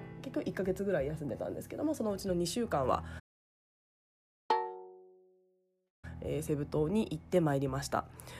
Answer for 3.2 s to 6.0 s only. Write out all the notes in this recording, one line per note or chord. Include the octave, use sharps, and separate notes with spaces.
F#3 A#4 A5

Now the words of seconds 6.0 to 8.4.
えー、セブ島に行ってまいりました。